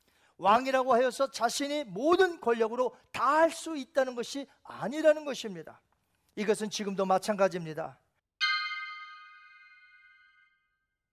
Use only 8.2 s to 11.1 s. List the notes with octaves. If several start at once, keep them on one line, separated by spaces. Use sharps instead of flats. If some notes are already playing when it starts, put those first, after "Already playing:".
D#6 F#6 G6 C7